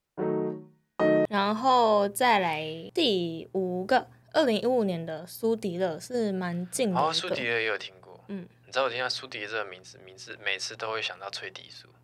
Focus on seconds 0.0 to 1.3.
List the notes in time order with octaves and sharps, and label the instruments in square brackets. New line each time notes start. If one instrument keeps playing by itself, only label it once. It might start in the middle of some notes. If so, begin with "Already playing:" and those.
[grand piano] D#3 F#3 A3 D#4
D#3 F#3 A3 D#4 D#5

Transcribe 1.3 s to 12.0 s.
然后再来第五个，二零一五年的苏迪勒是蛮近的。哦，苏迪勒也有听过。嗯，你知道我听到苏迪勒这个名字，名字每次都会想到翠迪苏。